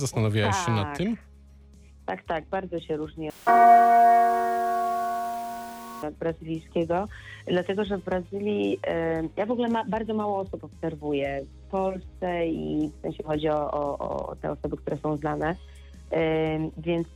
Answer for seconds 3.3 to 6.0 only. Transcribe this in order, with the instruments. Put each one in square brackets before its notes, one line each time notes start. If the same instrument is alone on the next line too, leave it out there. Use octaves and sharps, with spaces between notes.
[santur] A#3 F#4